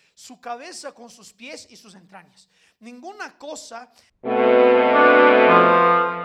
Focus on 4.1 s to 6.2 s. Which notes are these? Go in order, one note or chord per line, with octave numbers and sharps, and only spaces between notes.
B2 A3 C4 B4
D4
F3